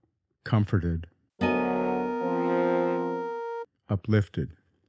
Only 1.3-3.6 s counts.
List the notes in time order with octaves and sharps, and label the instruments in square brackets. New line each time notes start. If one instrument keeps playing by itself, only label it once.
[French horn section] D2 F#3 [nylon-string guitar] B3 D#5 G#5 [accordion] A#4
[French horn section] F3 C4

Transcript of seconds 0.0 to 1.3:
comforted,